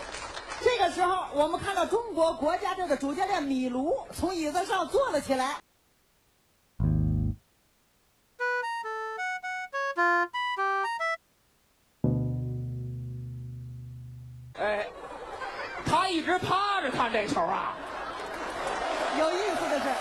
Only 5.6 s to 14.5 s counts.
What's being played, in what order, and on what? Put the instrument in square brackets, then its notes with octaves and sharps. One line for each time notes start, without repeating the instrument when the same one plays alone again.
[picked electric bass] G#1 D#2
[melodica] B4
A#5
A4
F#5
F#5
C#5
F4
B5
G4
A#5
E5
[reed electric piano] D2 B2